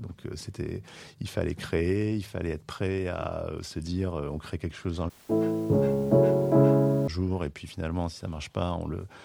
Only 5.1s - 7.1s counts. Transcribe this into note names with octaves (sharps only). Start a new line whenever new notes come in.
A2 E3 A3 E4
C#2 C#3 G#3 C#4
C#3 F#3 A3 C#4 E4
C#3 G#3 C#4 E4